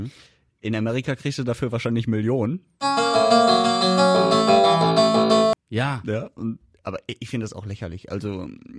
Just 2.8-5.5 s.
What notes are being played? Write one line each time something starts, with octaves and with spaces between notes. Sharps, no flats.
C#4
A#3
A2
A#3
F#3
A#3
F#3
C#4
A1
A3
G2
E3
A1
A3
A1
A3